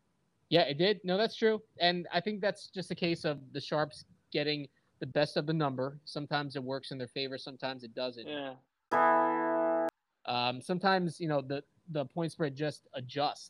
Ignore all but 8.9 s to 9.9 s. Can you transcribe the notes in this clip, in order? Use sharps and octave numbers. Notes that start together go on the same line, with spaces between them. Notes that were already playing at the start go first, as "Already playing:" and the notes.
E3 B3 E4 A4